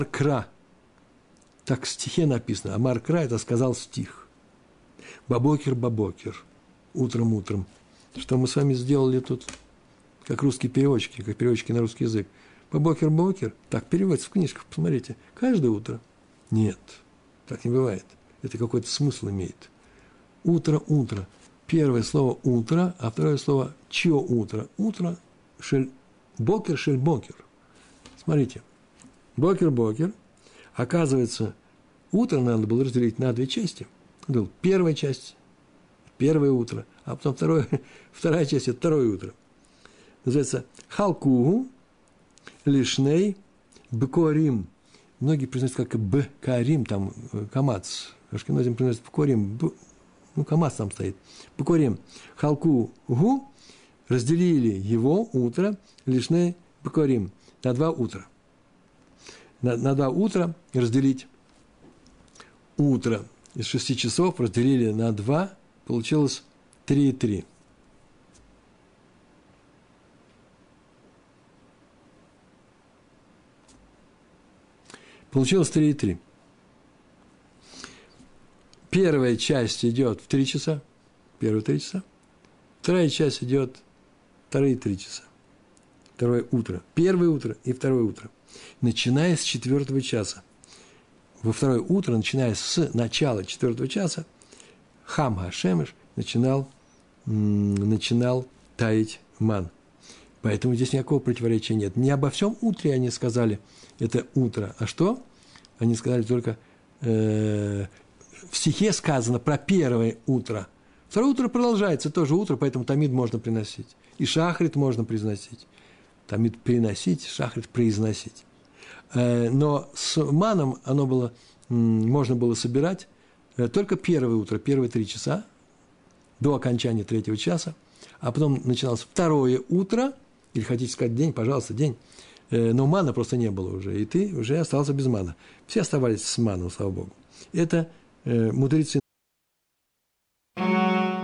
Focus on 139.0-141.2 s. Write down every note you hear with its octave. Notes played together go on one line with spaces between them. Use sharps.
F#3 G#3